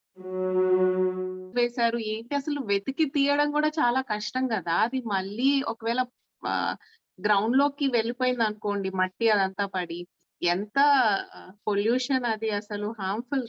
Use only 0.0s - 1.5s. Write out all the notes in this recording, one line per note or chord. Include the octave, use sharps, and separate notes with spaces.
F#3